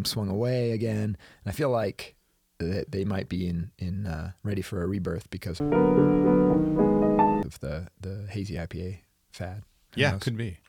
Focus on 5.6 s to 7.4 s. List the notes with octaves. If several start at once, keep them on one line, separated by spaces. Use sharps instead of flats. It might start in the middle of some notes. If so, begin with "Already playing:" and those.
Already playing: D3
F#3 B3 A#4
D3
F#3 B3
D#3
G#3 B3
D#3 D#5
A5